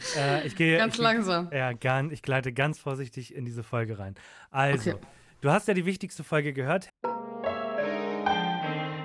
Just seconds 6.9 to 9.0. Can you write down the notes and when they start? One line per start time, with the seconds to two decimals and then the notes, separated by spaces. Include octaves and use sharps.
7.04 C3 G#3 A#3 B4 A#5
7.44 C#5 E5
7.78 D3 G#3 D#4 A#4 D5
8.26 F3 G5 A5
8.59 D3 D#3 C4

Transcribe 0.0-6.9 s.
Äh, ich gehe Ganz ich, langsam. Ja, ganz, ich gleite ganz vorsichtig in diese Folge rein. Also, Okay. Du hast ja die wichtigste Folge gehört.